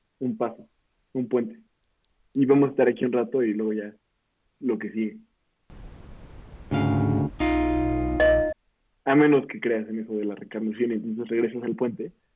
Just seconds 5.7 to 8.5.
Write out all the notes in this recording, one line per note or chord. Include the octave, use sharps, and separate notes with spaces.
D2 G#2 C#3 F5
B1 D#4 F4
A#1 D#5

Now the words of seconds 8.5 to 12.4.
A menos que creas en eso de la reencarnación y entonces regresas al puente